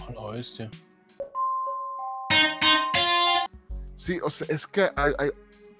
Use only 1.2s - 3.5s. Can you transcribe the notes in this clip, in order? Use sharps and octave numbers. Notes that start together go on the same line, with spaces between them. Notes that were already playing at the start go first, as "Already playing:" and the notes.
Already playing: C#5
C6
C#5
G5
D#4 C#5
D#4 C6
F4 C#5
G5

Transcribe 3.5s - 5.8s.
Sí, o sea, es que hay, hay,